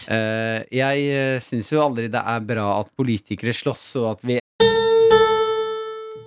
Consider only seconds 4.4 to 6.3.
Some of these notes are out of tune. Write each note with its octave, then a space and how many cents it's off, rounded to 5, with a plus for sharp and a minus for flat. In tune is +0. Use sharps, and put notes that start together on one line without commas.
A4 +45
A4 +0